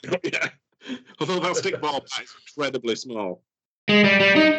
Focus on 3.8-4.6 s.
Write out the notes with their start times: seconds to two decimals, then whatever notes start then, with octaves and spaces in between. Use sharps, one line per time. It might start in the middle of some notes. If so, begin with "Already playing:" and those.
3.89 G#3
4.04 G3
4.20 G3
4.36 D#4